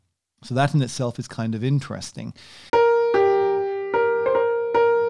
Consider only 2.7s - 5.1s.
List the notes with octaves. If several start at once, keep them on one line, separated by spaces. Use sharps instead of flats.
A#4
G4
A#4
C5
A#4
A#4